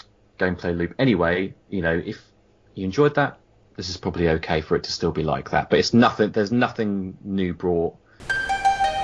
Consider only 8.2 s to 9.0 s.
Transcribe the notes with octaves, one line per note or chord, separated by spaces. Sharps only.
G6
G5
G5
D#5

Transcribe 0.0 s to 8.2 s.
gameplay loop anyway, you know, if you enjoyed that, this is probably okay for it to still be like that. But it's nothing. There's nothing new brought